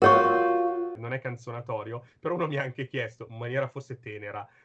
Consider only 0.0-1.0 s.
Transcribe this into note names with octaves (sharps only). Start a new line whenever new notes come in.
F4 F#4 A#4 C#5 C#6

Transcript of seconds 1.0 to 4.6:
non è canzonatorio, però uno mi ha anche chiesto, in maniera forse tenera,